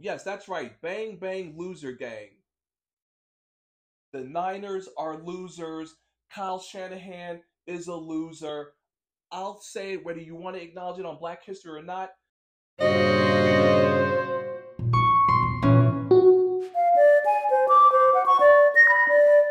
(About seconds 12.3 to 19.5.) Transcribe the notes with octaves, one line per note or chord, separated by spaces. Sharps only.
G2 A#2 C#3 F4 F#4 C5 D#5
A#2
C#4 D4 C#6
B2 C6
E2
A#2 E3 F3 C#4
F#4
F5
D5
G#5
C5
D6
C5
F#5
C#6
D5
A#6
B5
D5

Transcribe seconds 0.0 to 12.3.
Yes, that's right. Bang, bang, loser gang. The Niners are losers. Kyle Shanahan is a loser. I'll say it whether you want to acknowledge it on Black History or not,